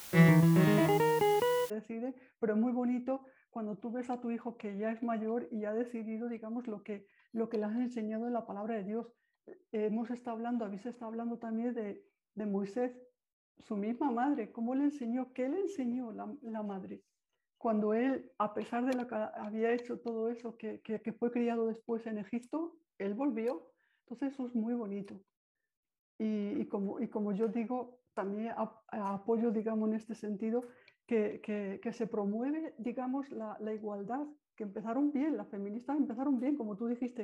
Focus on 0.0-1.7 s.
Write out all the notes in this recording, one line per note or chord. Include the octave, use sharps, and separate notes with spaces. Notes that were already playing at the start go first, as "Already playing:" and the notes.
E3 F#3
D#3
E3
D#3 F#3
G#3
E4
G#4
A#4
G#4
B4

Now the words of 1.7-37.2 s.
deciden, pero es muy bonito cuando tú ves a tu hijo que ya es mayor y ha decidido, digamos, lo que, lo que le has enseñado en la palabra de Dios. hemos estado hablando, habéis estado hablando también de, de, Moisés, su misma madre, cómo le enseñó, qué le enseñó la, la madre cuando él, a pesar de lo que había hecho todo eso, que, que, fue criado después en Egipto, él volvió. Entonces eso es muy bonito. Y, y, como, y como yo digo, también apoyo, digamos, en este sentido, que, que se promueve, digamos, la, la, igualdad, que empezaron bien, las feministas empezaron bien, como tú dijiste,